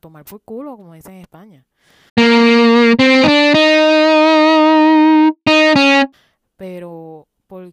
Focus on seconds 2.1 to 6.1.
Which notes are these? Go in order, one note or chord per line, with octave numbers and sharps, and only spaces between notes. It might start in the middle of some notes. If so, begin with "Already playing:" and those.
A#3
C4
D#4
D4
D#4
D#4
C#4